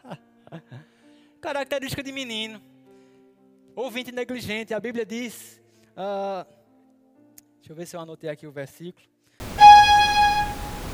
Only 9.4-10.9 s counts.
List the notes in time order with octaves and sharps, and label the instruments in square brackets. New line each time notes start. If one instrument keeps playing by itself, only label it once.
[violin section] G#5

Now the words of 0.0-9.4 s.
Característica de menino Ouvinte negligente, a Bíblia diz. Uh, deixa eu ver se eu anotei aqui o versículo.